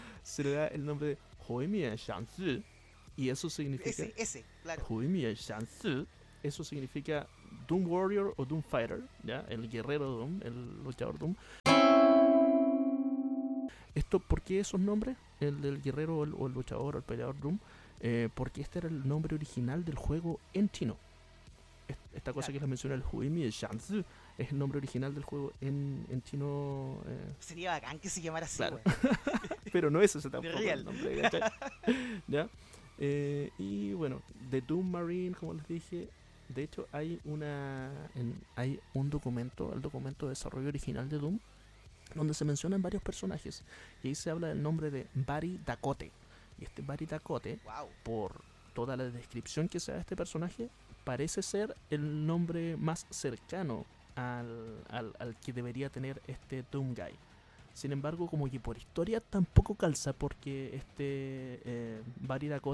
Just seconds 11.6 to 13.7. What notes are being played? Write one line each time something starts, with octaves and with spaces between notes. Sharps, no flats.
C4 C#4 E4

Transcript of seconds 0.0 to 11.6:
se le da el nombre de Huimian Shanzi. Y eso significa. Ese, ese, claro. Huimian Shanzi. Eso significa Doom Warrior o Doom Fighter, ¿ya? El guerrero Doom, el luchador Doom.